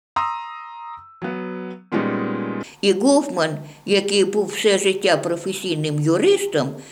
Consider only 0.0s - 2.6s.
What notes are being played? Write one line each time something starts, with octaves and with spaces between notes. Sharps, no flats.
A#5 C6 D#6 E6
F#3 B3
A#2 G3 G#3 B3 C#4 D#4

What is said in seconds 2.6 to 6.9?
І Гофман, який був все життя професійним юристом,